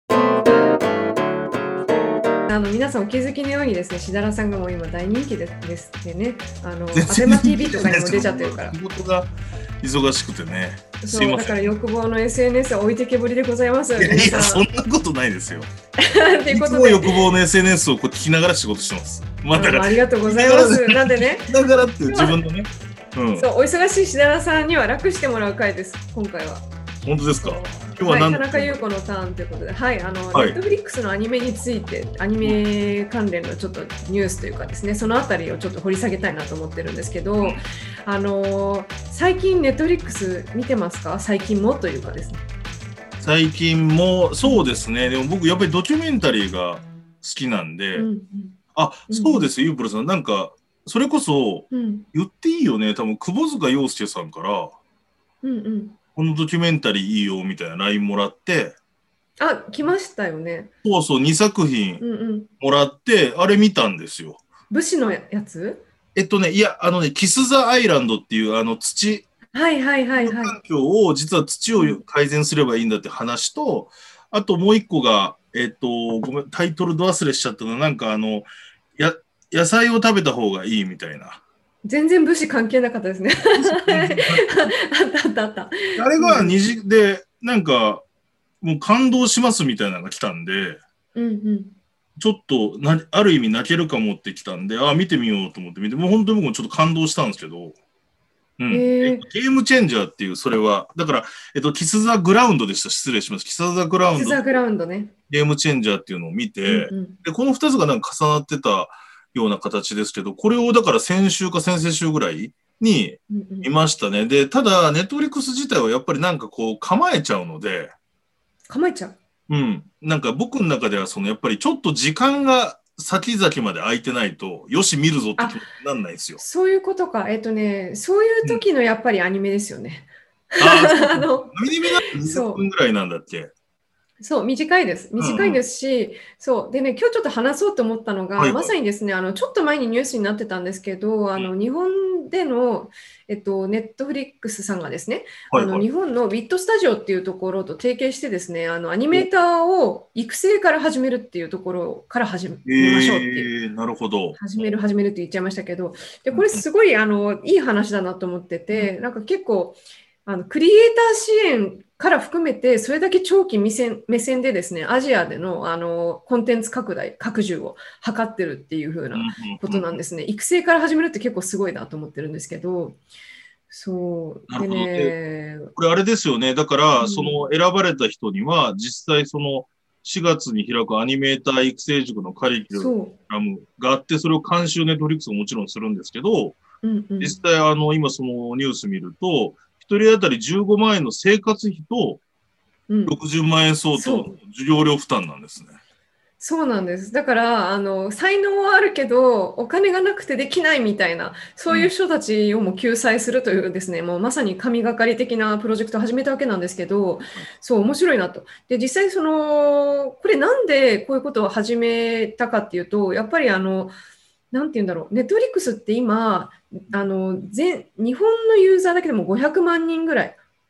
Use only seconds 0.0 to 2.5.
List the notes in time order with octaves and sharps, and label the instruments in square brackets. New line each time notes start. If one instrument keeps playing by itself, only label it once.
[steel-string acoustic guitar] B2 F#3 A3 C4
C3 D#3 F#3 A#3 D#4
G2 E3 A3 C#4
D2 D3 F#3
D2 C#3 F#3
D#2 D#3 F#3 A3
D#3 G3 A#3